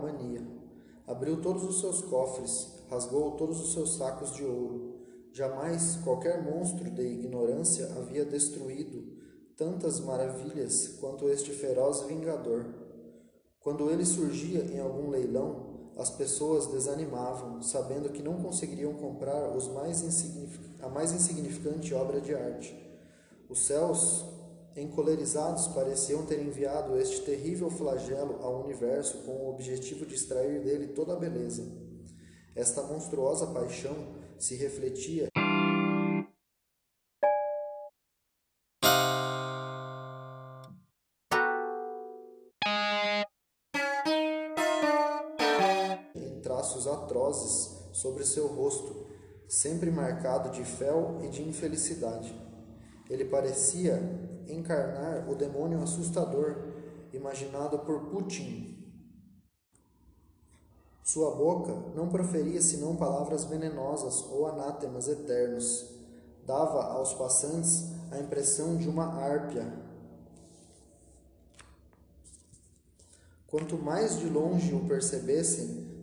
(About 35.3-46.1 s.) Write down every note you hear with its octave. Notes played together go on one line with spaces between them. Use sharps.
E3 G3 D4 F4
D5 G#5
C3 D#4 F5 F#5
B3 F#4 G4 A4 B4 A#5
D#5 G#5
C#4
D#4
D#4 F4 E5
D4
A3 A#3 D4
F#3